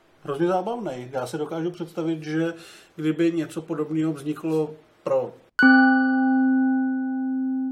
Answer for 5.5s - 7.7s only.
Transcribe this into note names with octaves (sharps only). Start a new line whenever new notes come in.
C4 F#6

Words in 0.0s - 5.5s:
hrozně zábavný. Já si dokážu představit, že kdyby něco podobného vzniklo pro